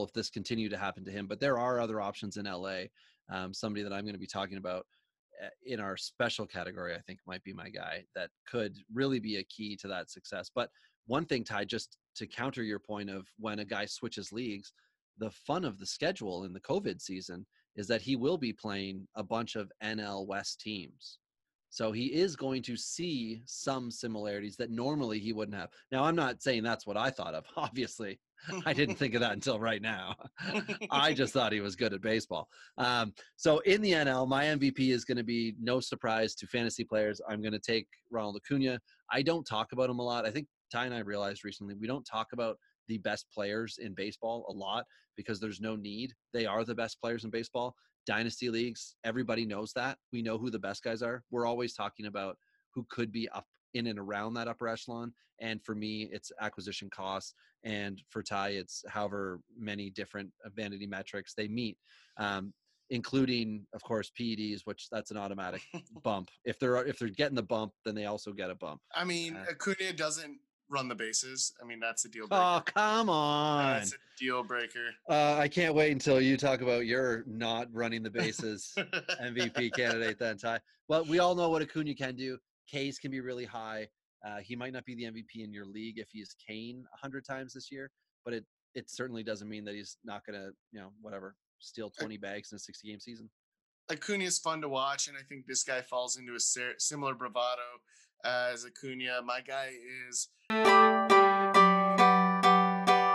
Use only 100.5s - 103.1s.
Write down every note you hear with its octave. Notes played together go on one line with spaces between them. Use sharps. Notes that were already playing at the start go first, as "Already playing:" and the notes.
Already playing: A3
G4 D5 G5 B5
G3 G4 D5 G5 B5
F#3 G4 D5 G5 B5
G4 B4 D5 F#5
F#3 G4 B4 D5 F#5
G4 B4 D5 F#5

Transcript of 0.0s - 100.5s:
if this continued to happen to him. But there are other options in LA. Um, somebody that I'm going to be talking about uh, in our special category, I think might be my guy that could really be a key to that success. But one thing, Ty, just to counter your point of when a guy switches leagues, the fun of the schedule in the COVID season is that he will be playing a bunch of NL West teams. So he is going to see some similarities that normally he wouldn't have. Now, I'm not saying that's what I thought of. Obviously, I didn't think of that until right now. I just thought he was good at baseball. Um, so in the NL, my MVP is going to be no surprise to fantasy players. I'm going to take Ronald Acuna. I don't talk about him a lot. I think Ty and I realized recently we don't talk about the best players in baseball a lot because there's no need. They are the best players in baseball dynasty leagues, everybody knows that. We know who the best guys are. We're always talking about who could be up in and around that upper echelon. And for me, it's acquisition costs. And for Ty, it's however many different vanity metrics they meet. Um, including of course PEDs, which that's an automatic bump. If they're if they're getting the bump, then they also get a bump. I mean, uh, Acuna doesn't run the bases. I mean, that's a deal breaker. Oh, come on. That's a deal breaker. Uh, I can't wait until you talk about your not running the bases MVP candidate then, Ty. Well, we all know what Acuna can do. K's can be really high. Uh, he might not be the MVP in your league if he's Kane 100 times this year, but it, it certainly doesn't mean that he's not going to, you know, whatever, steal 20 bags in a 60 game season. Acuna is fun to watch, and I think this guy falls into a similar bravado as Acuna. My guy is